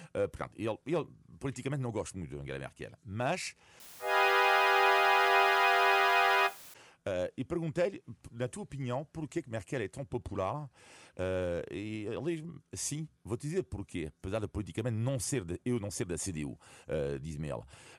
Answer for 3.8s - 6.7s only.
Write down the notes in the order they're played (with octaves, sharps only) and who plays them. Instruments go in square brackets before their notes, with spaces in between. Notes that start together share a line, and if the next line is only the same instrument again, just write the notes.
[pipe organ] G4 B4 D#5 F5 G#5